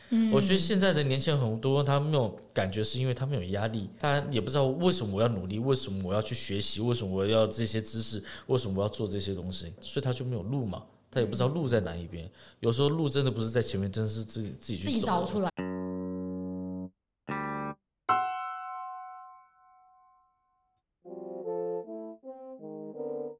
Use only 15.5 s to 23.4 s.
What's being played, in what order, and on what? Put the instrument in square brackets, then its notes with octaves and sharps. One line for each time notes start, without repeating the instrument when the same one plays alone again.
[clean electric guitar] F#2
D2 G3
[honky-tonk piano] F#5 C6 E6
[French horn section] F3 G3 C4 F4 F#4
F3 A4
A3 E4
C4
D#3 G#3
D3 B3 C4 A#4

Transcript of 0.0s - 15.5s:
嗯，我觉得现在的年轻人很多，他没有感觉，是因为他们有压力，他也不知道为什么我要努力，为什么我要去学习，为什么我要这些知识，为什么我要做这些东西，所以他就没有路嘛。他也不知道路在哪一边，有时候路真的不是在前面，真的是自己自己去自己找出来。